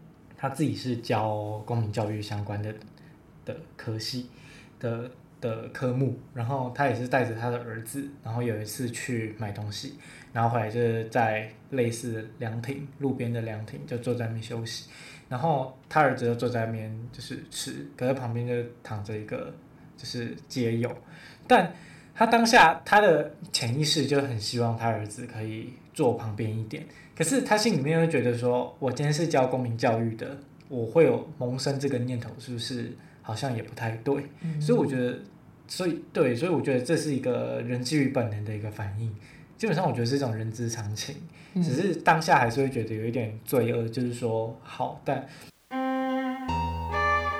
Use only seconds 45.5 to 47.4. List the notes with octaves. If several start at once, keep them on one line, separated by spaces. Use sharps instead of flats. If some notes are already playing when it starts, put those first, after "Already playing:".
C4
E2 A5 A#5
G#4 D5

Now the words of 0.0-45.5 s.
他自己是教公民教育相关的的科系的。的科目，然后他也是带着他的儿子，然后有一次去买东西，然后后来就是在类似凉亭路边的凉亭，就坐在那边休息，然后他儿子就坐在那边就是吃，可是旁边就躺着一个就是街友，但他当下他的潜意识就很希望他儿子可以坐旁边一点，可是他心里面会觉得说，我今天是教公民教育的，我会有萌生这个念头，是不是？好像也不太对，嗯、所以我觉得，所以对，所以我觉得这是一个人基于本能的一个反应。基本上，我觉得是一种人之常情，嗯、只是当下还是会觉得有一点罪恶，就是说好，但